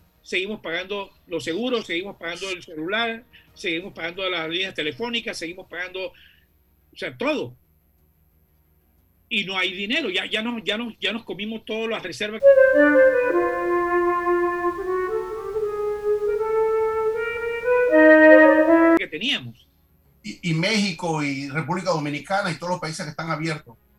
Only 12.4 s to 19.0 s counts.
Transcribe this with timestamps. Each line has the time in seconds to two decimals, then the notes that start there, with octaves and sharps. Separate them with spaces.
12.42 C#5
12.54 C5
12.73 D4 D5
12.93 C5
13.12 B4
13.30 F4
14.77 G4
14.84 F#4
15.09 A4
15.35 G4
15.53 A4
15.60 G#4
16.26 A#4
16.37 A4
17.13 A#4
17.39 A#4
17.64 B4
17.89 D#4 D#5
18.30 C5
18.39 C#5
18.48 D5
18.57 D#5
18.65 E4 E5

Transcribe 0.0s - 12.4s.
seguimos pagando los seguros, seguimos pagando el celular, seguimos pagando las líneas telefónicas, seguimos pagando, o sea, todo. Y no hay dinero, ya, ya, nos, ya, nos, ya nos comimos todas las reservas